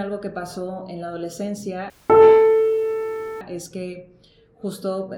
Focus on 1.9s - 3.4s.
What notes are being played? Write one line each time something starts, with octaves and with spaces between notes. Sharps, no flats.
A4